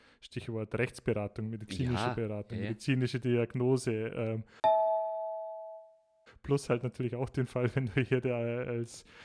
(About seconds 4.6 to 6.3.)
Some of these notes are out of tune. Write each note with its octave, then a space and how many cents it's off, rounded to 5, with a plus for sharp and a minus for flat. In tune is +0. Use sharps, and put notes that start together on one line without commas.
E5 -25 A5 -40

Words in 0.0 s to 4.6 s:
Stichwort Rechtsberatung, medizinische ja, Beratung, ja. medizinische Diagnose, ähm,